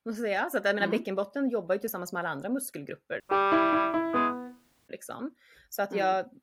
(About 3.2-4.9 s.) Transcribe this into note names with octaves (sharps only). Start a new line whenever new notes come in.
G3 G4
E4
E4
E4
G#3 B3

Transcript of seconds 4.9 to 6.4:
Liksom. Så att jag mm.